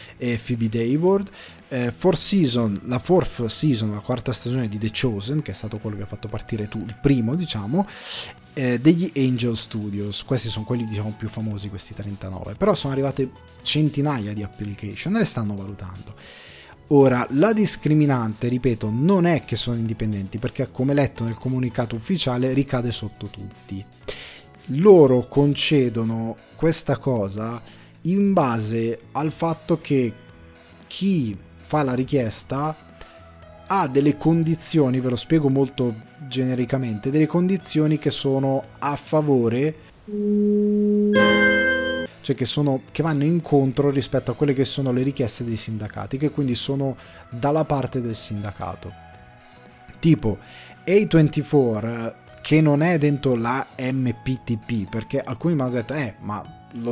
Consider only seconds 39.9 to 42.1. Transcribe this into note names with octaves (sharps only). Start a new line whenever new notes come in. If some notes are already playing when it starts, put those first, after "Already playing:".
G#3
E2 C5 G6